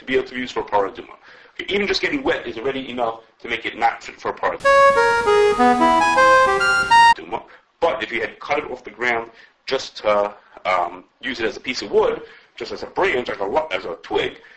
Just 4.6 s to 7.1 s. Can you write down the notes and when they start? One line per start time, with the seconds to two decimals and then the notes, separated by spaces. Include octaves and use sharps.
4.65 C#5
4.96 A#4
5.26 G#4
5.59 B3
5.80 E4
6.00 G#5
6.17 C5
6.47 G4
6.60 F6
6.91 A#5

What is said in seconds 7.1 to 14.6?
adumah. But if you had cut it off the ground just to um, use it as a piece of wood, just as a branch, as a, as a twig,